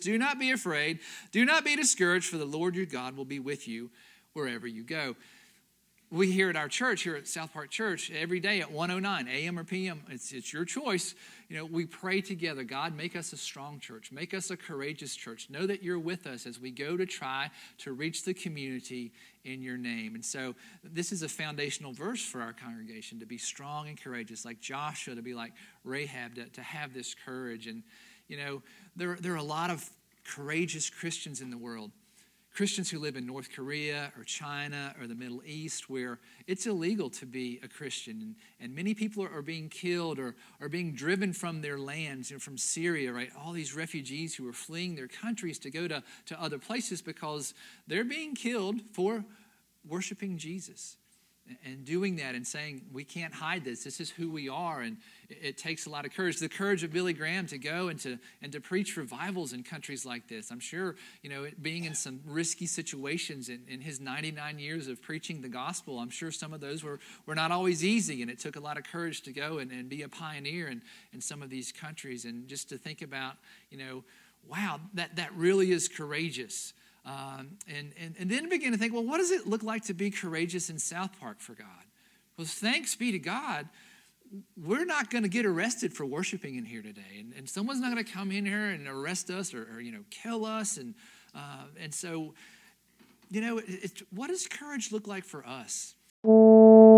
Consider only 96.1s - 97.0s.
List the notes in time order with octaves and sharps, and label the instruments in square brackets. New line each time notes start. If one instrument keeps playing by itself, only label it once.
[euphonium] A3